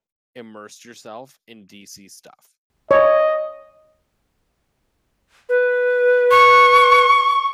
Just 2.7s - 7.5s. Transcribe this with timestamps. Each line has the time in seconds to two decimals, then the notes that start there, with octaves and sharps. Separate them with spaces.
2.91 C#5 D#5
5.49 B4
6.31 C#6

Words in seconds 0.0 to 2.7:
immersed yourself in DC stuff.